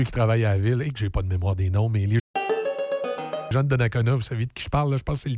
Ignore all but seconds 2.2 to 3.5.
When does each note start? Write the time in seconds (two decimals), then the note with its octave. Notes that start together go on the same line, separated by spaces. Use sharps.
2.35 G4
2.49 A4
2.65 C#5
2.79 C#5
2.92 C#5
3.04 B3
3.18 D#3
3.33 D#5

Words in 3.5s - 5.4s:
gens de Donnacona, vous savez de qui je parle, là, je pense que c'est le